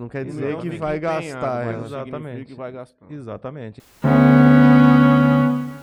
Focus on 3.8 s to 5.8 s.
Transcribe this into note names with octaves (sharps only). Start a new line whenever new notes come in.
D2 B3 C#4